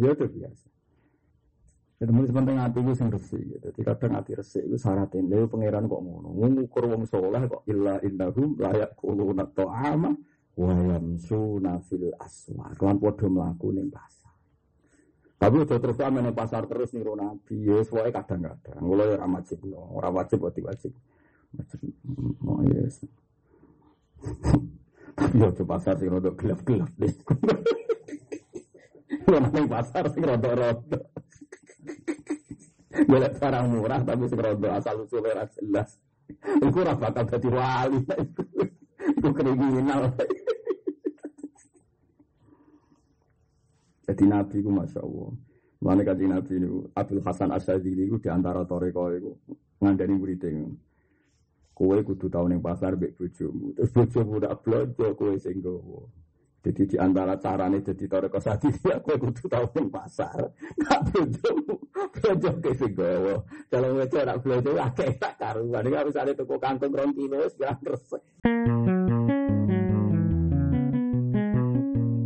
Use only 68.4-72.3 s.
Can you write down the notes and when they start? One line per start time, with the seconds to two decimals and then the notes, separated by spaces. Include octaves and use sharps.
68.45 A#3
68.66 A#2
68.86 F#3
69.08 A#2
69.28 C#4
69.49 G#2
69.68 F#3
69.89 G#2
70.11 E3
70.31 E2
70.52 C#3
70.72 B3
70.93 B3
71.13 B2
71.34 G#3
71.54 B2
71.75 C#4
71.95 A#2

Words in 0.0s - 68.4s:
Ya itu biasa. Jadi mulai sepenting hati gue sing resi. Jadi kadang hati resi itu syaratin. Lalu pangeran kok ngono. Ngukur wong soleh kok illa indahum layak kuluna to'ama wa yamsuna fil aswa. Kan podo melaku ning pasar. Tapi udah terus sama nih pasar terus nih nabi, ya sesuai kadang-kadang. Mulai ya wajib, orang wajib buat wajib. Wajib, oh yes. Tapi ya pasar sih untuk gelap-gelap deh. Wong ning pasar sing rada-rada. Golek barang murah tapi sing rada asal usule ora jelas. Iku ora bakal dadi wali. Iku kriminal. Jadi Nabi ku Masya Allah. Mana kaji Nabi ini, Abdul Hasan Asyadili itu di antara toreko itu ngandani muridnya. Kue kudu tahu ning pasar bek bojomu. Terus bojomu udah belanja kue sing gowo. Jadi di antara carane jadi toreko sadili ya kue kudu tahu ning pasar. Kak bojomu belanja ke sing gowo. Kalau ngece nak belanja akeh tak karuan. Ini harus ada toko kangkung rong kilo terus